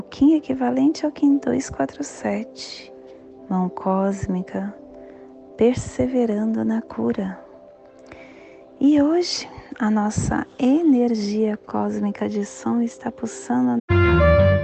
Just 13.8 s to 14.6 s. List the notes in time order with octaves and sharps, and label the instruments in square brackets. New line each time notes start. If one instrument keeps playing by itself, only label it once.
[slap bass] F#2 [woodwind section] F4
[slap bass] D#2 E3 F#3
[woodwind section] D5
[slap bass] F#2 D3 G3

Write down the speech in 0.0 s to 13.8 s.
Kim equivalente ao Kim 247, mão cósmica, perseverando na cura. E hoje a nossa energia cósmica de som está pulsando